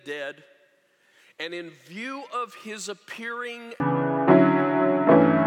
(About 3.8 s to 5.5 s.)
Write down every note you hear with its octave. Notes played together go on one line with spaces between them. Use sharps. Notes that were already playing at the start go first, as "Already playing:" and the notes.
Already playing: C#3 E3 B3 D4
D3 F#3 C#4 E4
G2 E3 A3 C#4 E4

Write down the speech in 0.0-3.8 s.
dead, and in view of his appearing